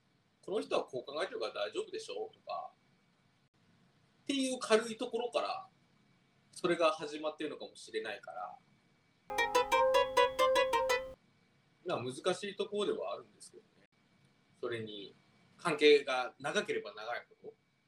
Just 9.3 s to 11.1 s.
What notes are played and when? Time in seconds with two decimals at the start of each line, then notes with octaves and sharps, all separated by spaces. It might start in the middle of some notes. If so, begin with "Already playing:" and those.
Already playing: C4 G#4
9.38 A#4
9.55 A4 B4
9.72 A#4 C5
9.94 B4 C#5
10.17 B4 C#5
10.39 C5 D5
10.55 B4 C#5
10.73 A#4 C5
10.89 A4 B4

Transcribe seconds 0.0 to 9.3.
の人はこう考えてるから大丈夫でしょうとか、っていう軽いところから、それが始まってるのかもしれないから、